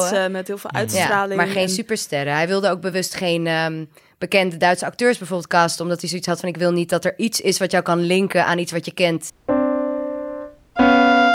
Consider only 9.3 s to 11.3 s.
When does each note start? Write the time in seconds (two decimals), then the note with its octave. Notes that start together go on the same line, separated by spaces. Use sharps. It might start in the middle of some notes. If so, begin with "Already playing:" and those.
9.49 C4 D4
10.79 B3 C#4 F5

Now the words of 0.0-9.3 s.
mensen met heel veel Ja, uitstraling. maar geen en- supersterren. Hij wilde ook bewust geen ehm, bekende Duitse acteurs bijvoorbeeld casten, omdat hij zoiets had van ik wil niet dat er iets is wat jou kan linken aan iets wat je kent.